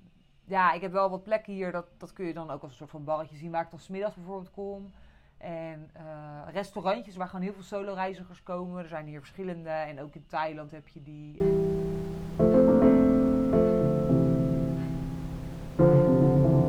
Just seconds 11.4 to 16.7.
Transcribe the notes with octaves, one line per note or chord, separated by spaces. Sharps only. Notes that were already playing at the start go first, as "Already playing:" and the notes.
Already playing: E3 G3
F3 A3
A3 C4
A#3 D4
A3 C4
F3 A3
D3
C3 E3
D3 F3
D3
C3
D3
D3
E3
D3